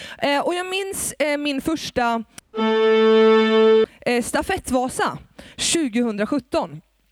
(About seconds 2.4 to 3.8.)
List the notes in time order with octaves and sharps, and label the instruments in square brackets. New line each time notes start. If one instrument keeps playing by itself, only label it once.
[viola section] A3 A4